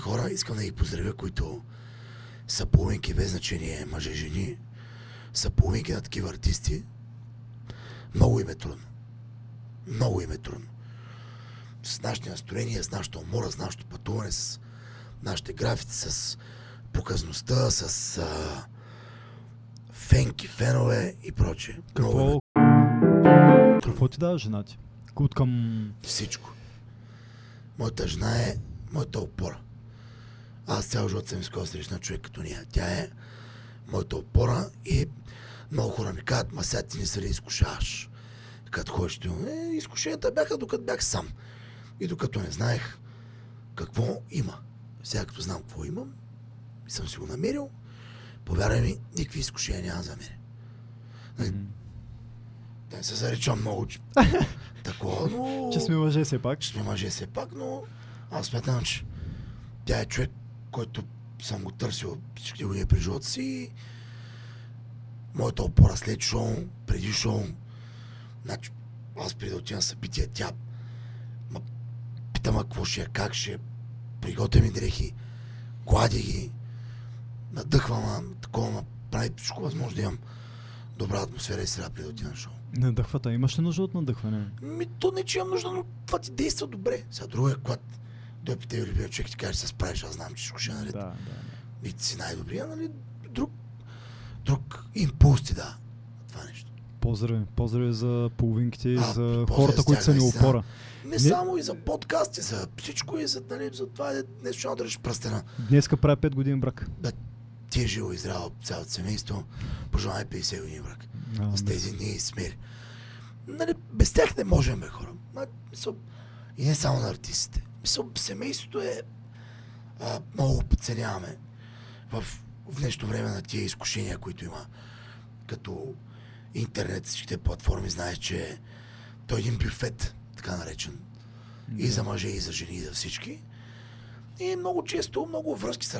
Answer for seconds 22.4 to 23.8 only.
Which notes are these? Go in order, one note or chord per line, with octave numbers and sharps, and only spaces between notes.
A#2 D3
E3 G3
D3 F3
A3 C4